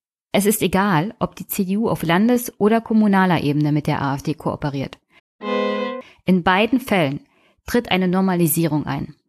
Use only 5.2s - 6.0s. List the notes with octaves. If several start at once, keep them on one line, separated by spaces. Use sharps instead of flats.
G#3 B3 B4 C5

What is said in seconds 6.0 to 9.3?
In beiden Fällen tritt eine Normalisierung ein.